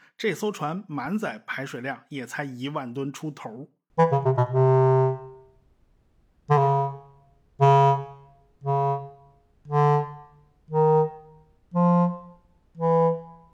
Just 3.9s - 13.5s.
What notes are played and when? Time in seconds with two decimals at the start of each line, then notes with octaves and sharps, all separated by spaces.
3.99 E3
4.12 C#3
4.25 C3
4.37 B2
4.51 C3
6.50 D3
6.57 C#3
7.61 C#3
8.64 C#3
9.68 D3
10.71 D#3
11.74 F3
12.77 E3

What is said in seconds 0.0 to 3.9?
这艘船满载排水量也才一万吨出头。